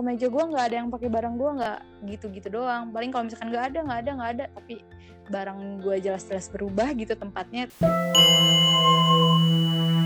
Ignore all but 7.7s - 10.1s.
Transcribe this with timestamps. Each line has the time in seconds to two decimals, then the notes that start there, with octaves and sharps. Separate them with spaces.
7.81 F3 E5
8.15 E3 C6 F#7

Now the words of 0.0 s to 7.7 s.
meja gue nggak? Ada yang pakai barang gue nggak? Gitu-gitu doang. Paling kalau misalkan nggak ada nggak ada nggak ada. Tapi barang gue jelas-jelas berubah gitu tempatnya